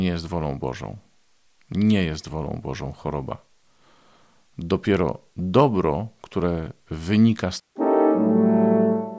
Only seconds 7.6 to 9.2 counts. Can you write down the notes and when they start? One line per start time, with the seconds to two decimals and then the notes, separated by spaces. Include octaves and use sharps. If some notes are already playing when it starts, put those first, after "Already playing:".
7.79 A#3 C#4 D#4 E4 G4 A4
8.16 A2 F#3 G3 A3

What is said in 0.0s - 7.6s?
nie jest wolą Bożą. Nie jest wolą Bożą choroba. Dopiero dobro, które wynika z